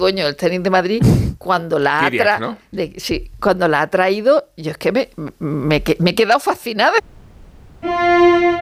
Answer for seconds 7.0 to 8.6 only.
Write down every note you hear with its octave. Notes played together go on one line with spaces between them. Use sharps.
F4